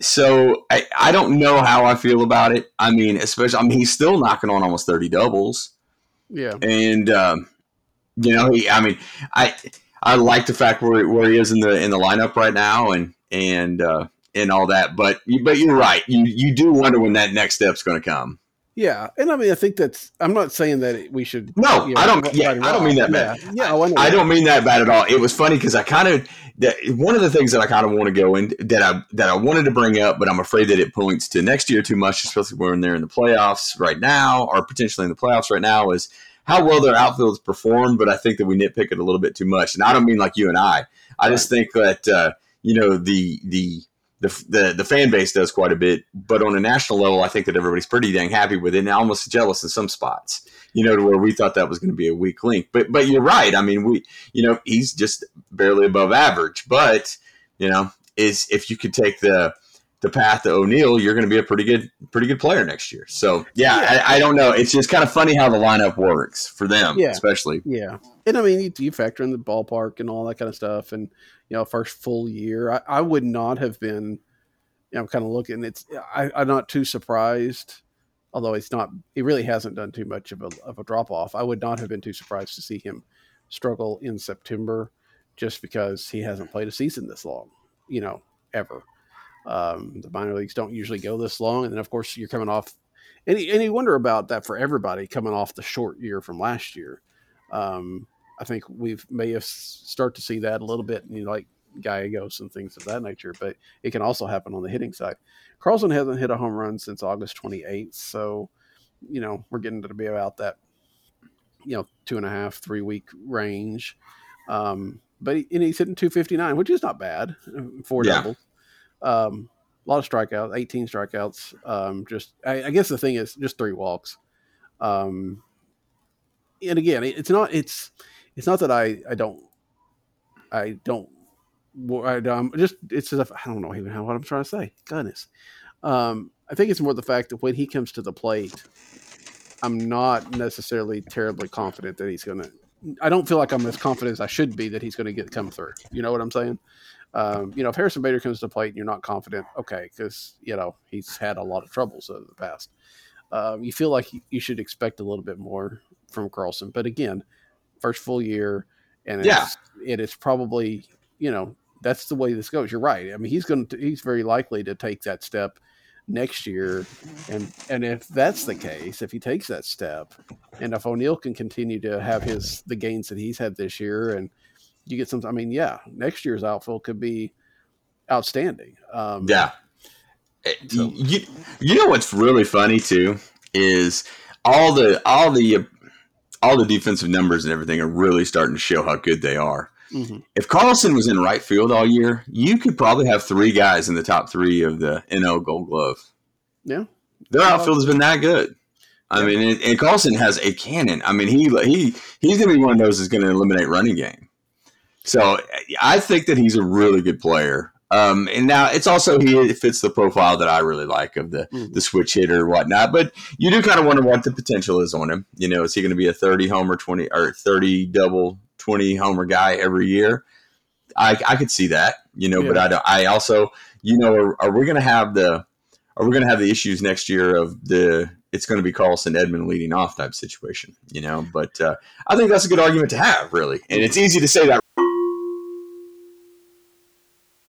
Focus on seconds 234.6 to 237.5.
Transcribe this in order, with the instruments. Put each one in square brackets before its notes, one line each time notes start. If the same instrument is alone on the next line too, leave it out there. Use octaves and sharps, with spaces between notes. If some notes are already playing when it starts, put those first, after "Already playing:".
[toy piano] F4 C6 C#6